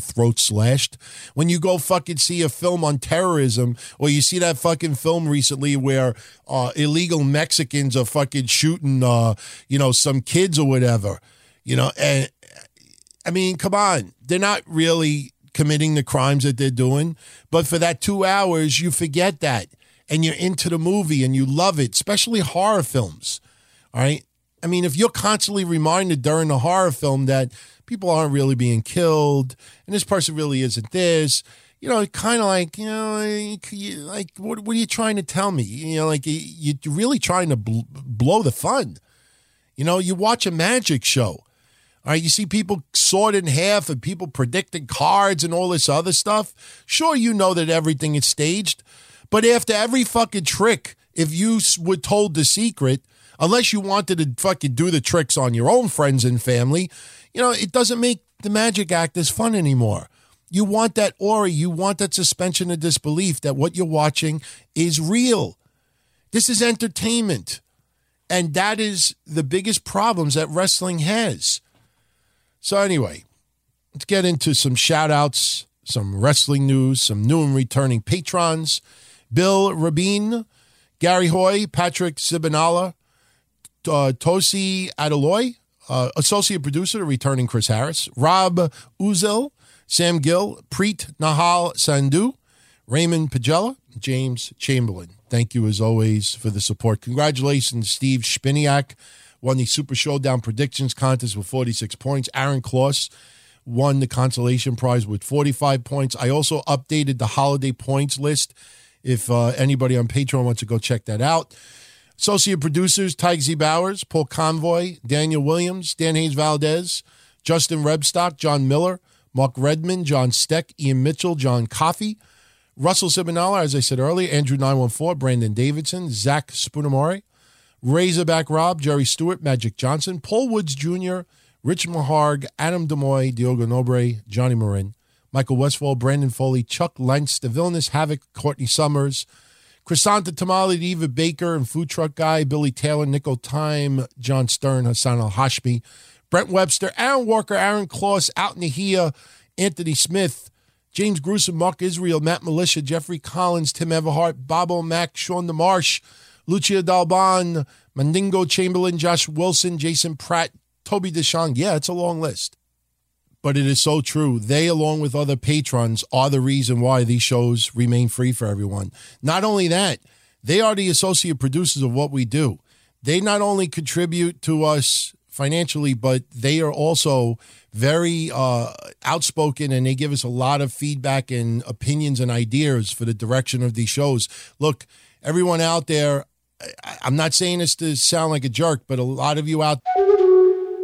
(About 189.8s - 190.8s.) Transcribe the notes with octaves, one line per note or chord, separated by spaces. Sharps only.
F#5
G4
G#4
F#4